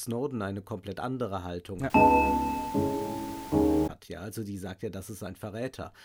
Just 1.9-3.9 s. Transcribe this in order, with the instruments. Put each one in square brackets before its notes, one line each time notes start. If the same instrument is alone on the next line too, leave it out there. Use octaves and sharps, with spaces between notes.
[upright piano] C#2 C#3 G#3 B3 D#4 [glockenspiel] A5
[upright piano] A2 G#3 C#4
D#2 D#3 G#3 C#4 G#4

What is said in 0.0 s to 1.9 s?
Snowden eine komplett andere Haltung ja.